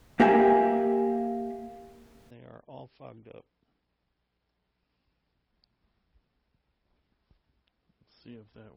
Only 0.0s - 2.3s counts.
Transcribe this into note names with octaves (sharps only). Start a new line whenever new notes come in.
A#3 G4 A#4 E5 G#5